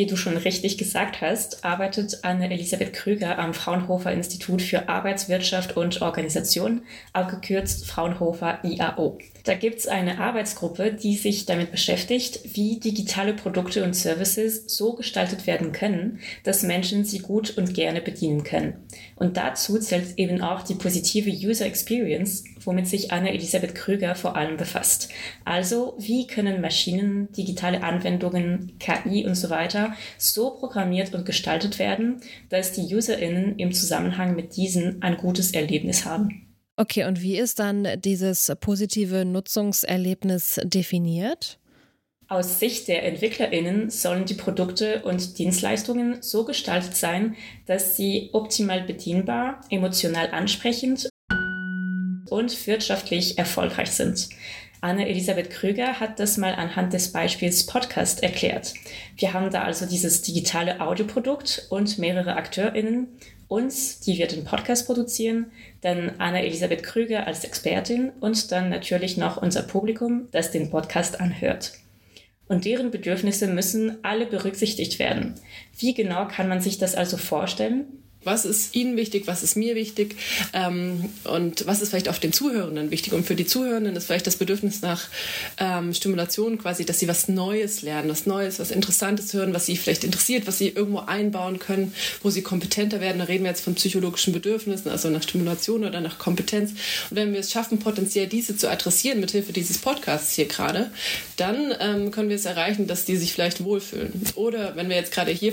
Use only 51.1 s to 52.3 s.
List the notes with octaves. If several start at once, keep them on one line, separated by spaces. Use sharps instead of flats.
F#3 F#6